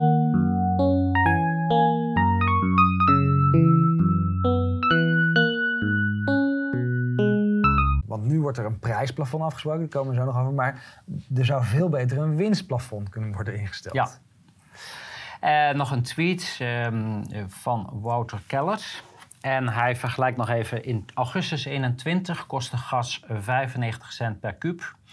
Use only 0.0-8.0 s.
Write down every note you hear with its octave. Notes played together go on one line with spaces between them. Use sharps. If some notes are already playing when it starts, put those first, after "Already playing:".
Already playing: D#3 A#3 F#5
F#2
C#4
A#5
E3 G#5
A#3
F#2 A#5
D#6
C#6
F#2
D#6
D#6
C#3 E6
E3
F#2
B3
E6
E3 F#6
A#3 F#6
G#2
C#4
B2
G#3
C#2 E6
D#6